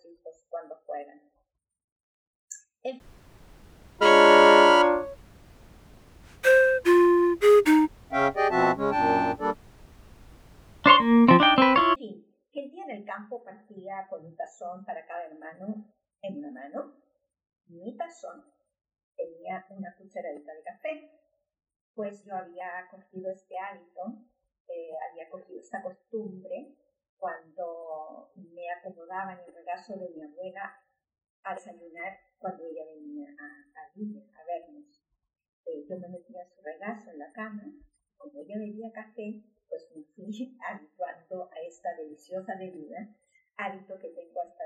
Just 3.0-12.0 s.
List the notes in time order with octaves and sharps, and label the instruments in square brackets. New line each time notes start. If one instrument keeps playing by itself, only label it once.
[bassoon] G#3 [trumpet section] D4 F4 A#5 [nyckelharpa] C#5 [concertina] B5 F6
[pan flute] C5
F4
G#4
D#4
[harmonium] C#3 C#4 E5 F5 G5
G4 G#4 D5 D#5 G5
B2 F3 C4 F#4 E5 A5
C#3 G#3 C#4
F#2 A#2 D4 G5 A5
G3 A#3 D4 A4 D5
[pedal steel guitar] D4 C5 C#5 C6
A#3
F3 C4
D4 D#4 G5
C4 B4
E4 F4 C#5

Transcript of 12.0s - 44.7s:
fin, que el día en el campo partía con un tazón para cada hermano en una mano. Mi tazón tenía una cucharadita de café, pues yo había cogido este hábito, eh, había cogido esta costumbre cuando me acomodaba en el regazo de mi abuela a desayunar cuando ella venía a, a, a vernos. Eh, yo me metía en su regazo en la cama, cuando ella bebía café, pues me fui habituando a esta deliciosa bebida, hábito que tengo hasta